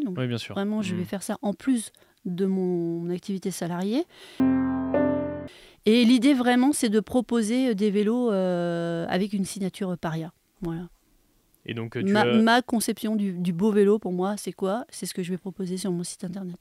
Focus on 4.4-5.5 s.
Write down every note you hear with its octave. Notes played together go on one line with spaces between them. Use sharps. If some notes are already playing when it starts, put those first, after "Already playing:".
Already playing: F2 C3 C4
F2 C3 D4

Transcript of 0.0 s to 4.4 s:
Donc Oui, bien sûr. vraiment je vais faire ça en plus de mon activité salariée.